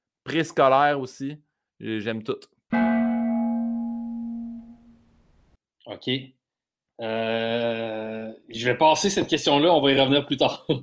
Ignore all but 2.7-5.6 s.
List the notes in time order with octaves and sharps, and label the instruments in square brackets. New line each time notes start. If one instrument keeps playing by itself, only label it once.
[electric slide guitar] A#3 C5 E5 F#5 G#5